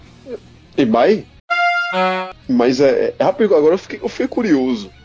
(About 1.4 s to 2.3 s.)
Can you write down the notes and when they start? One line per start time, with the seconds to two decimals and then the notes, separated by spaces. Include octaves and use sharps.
1.51 F5
1.93 F#3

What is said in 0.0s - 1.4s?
E vai?